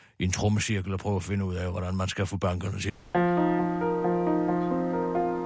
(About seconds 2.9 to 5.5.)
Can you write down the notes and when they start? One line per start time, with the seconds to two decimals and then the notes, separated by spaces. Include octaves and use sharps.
3.15 F3
3.37 D#4
3.59 F3
3.81 A#4
4.04 F3
4.27 D#4
4.48 F3
4.71 C4
4.93 A#4
5.15 F4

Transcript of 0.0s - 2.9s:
i en trommecirkel og prøve at finde ud af, hvordan man skal få bankerne til